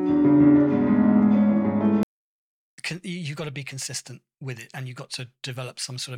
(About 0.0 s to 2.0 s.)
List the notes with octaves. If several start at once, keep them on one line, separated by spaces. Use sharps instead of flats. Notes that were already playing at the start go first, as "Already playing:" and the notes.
Already playing: F#3 D4
E2
C#3 D4
E2 C#4
B3 D4
G#2 B3
G#3 A3
G#2
G#3
C#4
E3 G#3
G#2 G#3
A3 E4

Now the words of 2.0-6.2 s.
can, you've got to be consistent with it and you've got to develop some sort